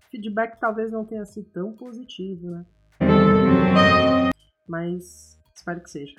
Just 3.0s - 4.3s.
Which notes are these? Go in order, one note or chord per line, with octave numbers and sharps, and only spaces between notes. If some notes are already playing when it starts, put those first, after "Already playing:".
Already playing: E2 C3 D#3 G3 C4
A4
F#2 F#3 C4
D#5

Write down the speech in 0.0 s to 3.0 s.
Feedback talvez não tenha sido tão positivo, né?